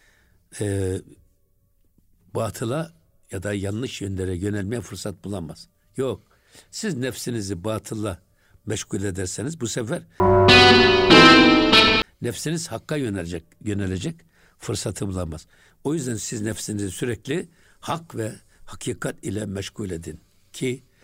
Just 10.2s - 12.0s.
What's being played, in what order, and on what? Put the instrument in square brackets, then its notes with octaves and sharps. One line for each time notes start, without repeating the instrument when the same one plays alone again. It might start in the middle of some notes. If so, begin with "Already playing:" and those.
Already playing: [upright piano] G2 F#3
[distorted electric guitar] B3
[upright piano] E3 B3 D#4 A4 [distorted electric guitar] C4
[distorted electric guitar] A3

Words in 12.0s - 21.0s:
nefsiniz hakka yönelecek, yönelecek fırsatı bulamaz. O yüzden siz nefsinizi sürekli hak ve hakikat ile meşgul edin ki